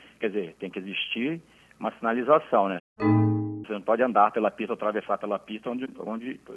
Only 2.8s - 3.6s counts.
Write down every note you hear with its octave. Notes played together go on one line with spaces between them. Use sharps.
A2 A3 C4 D#4 G#4 D#5